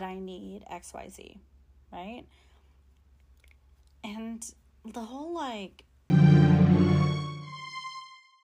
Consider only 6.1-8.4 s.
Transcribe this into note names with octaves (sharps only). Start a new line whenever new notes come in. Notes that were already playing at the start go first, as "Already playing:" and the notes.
Already playing: F#2 D3 F3 G5
C#6
C6